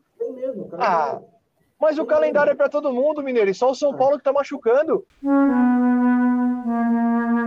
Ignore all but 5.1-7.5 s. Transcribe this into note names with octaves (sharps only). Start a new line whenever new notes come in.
C#4
B3
A#3
A#3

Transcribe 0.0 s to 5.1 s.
Tem mesmo, cara. Ah, mas o calendário é para todo mundo, Mineiro, e só o São Paulo que tá machucando.